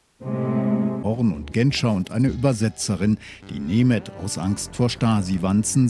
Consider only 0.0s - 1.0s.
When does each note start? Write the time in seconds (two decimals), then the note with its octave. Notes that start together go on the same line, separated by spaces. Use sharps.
0.23 A2 C3 G#3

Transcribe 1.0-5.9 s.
Horn und Genscher und eine Übersetzerin, die Nemeth aus Angst vor Stasi-Wanzen